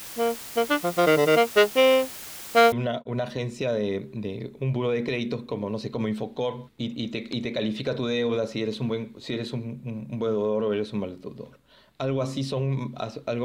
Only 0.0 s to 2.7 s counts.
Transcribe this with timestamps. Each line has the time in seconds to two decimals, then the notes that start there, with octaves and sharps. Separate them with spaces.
0.18 A#3
0.57 A#3
0.70 D4
0.84 F3
0.97 F3
1.06 D#3
1.17 D3
1.27 D#3
1.36 A#3
1.56 G#3
1.76 C4
2.55 A#3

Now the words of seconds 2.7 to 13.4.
una, una agencia de, de, un buro de créditos como, no sé, como Infocorp y, y, te, y te califica tu deuda si eres un buen, si eres un, un buen deudor o eres un mal deudor. Algo así son, algo